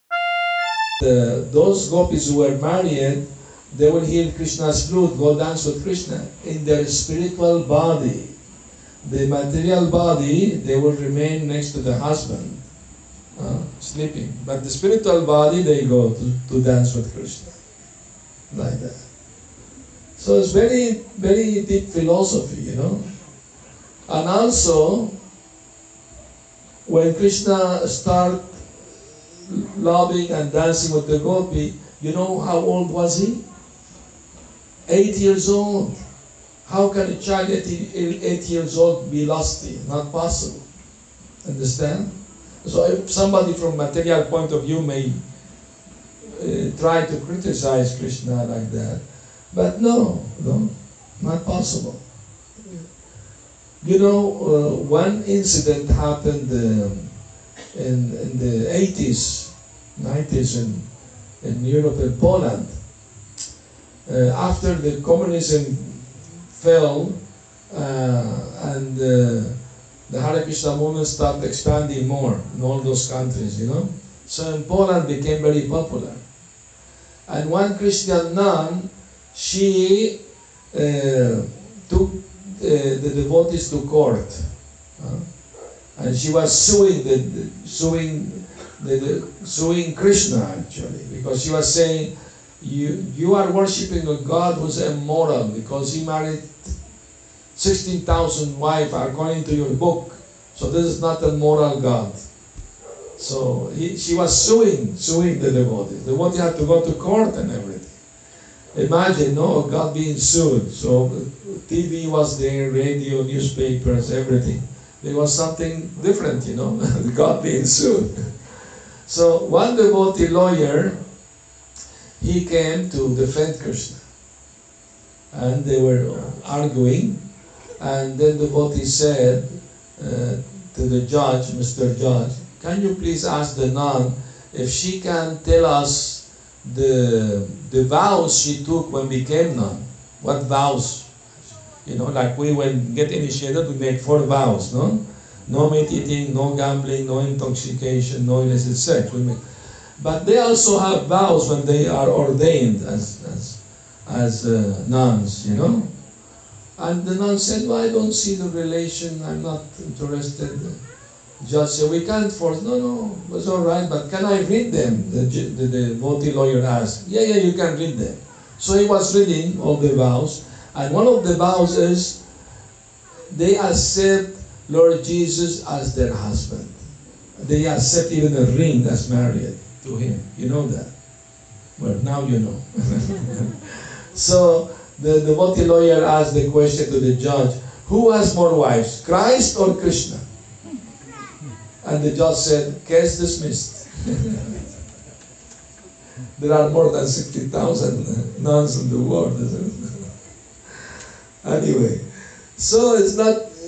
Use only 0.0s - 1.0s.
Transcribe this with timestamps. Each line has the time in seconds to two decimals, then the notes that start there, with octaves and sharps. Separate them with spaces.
0.12 F5
0.56 A5 A6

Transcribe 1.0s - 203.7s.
uh, those gopis who were married, they will hear Krishna's flute, go dance with Krishna in their spiritual body. The material body, they will remain next to the husband, uh, sleeping. But the spiritual body, they go to, to dance with Krishna. Like that. So it's very, very deep philosophy, you know. And also, when Krishna start loving and dancing with the gopi, you know how old was he? Eight years old. How can a child at eight years old be lusty? Not possible. Understand? So if somebody from material point of view may uh, try to criticize Krishna like that, but no, no, not possible. You know, uh, one incident happened um, in, in the 80s, 90s in, in Europe and Poland. Uh, after the communism fell uh, and uh, the Hare Krishna movement started expanding more in all those countries, you know. So in Poland became very popular. And one Christian nun, she uh, took uh, the devotees to court. Uh, and she was suing the, the suing the, the, suing Krishna actually because she was saying you you are worshiping a God who's immoral because he married sixteen thousand wives according to your book. So this is not a moral God. So he, she was suing suing the devotee. The devotee had to go to court and everything. Imagine, no, God being sued. So TV was there, radio, newspapers, everything. There was something different, you know, God being sued. So one devotee lawyer, he came to defend Krishna. And they were arguing. And then the devotee said uh, to the judge, Mr. Judge, can you please ask the nun if she can tell us the, the vows she took when we became nun? What vows? You know, like we when get initiated, we make four vows, no? No meat eating, no gambling, no intoxication, no illicit sex. We make, but they also have vows when they are ordained as as as uh, nuns, you know. And the nun said, "Well, I don't see the relation. I'm not interested." Judge said, "We can't force." No, no, it's all right. But can I read them? The the, the devotee lawyer asked. Yeah, yeah, you can read them. So he was reading all the vows, and one of the vows is they accept Lord Jesus as their husband. They accept even a ring as married to him. You know that? Well, now you know. so the devotee lawyer asked the question to the judge, who has more wives, Christ or Krishna? And the judge said, case dismissed. there are more than 60,000 nuns in the world. anyway, so it's not